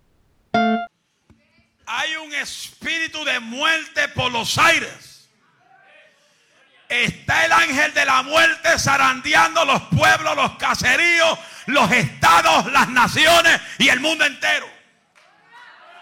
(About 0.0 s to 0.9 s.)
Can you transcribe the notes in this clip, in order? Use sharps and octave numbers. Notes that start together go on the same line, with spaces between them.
A3 F5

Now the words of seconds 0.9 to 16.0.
hay un espíritu de muerte por los aires. Está el ángel de la muerte zarandeando los pueblos, los caseríos, los estados, las naciones y el mundo entero.